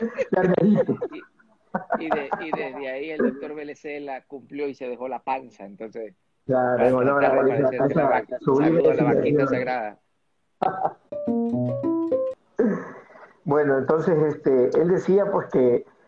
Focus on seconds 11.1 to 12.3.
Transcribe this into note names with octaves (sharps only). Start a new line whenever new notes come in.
D5
A#3
B2
C#5
E4
C5